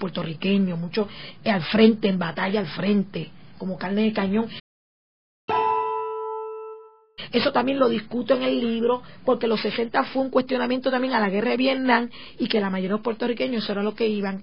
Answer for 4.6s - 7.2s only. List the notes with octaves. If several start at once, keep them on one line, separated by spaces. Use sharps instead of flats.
A4 F#5 G#5 A5 B5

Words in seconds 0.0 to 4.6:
puertorriqueños, muchos al frente, en batalla al frente como carne de cañón.